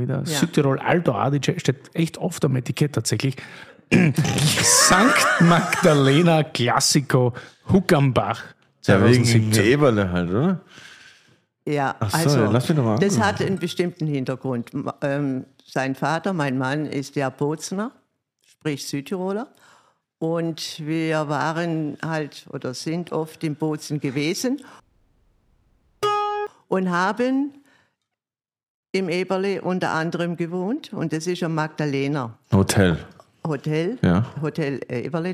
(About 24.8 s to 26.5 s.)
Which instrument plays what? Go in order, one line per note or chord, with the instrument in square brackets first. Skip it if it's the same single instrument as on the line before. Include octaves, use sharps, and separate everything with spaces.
[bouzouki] G#4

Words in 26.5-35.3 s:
und haben im Eberle unter anderem gewohnt. Und das ist ein Magdalena Hotel. Hotel, Ja. Hotel Eberle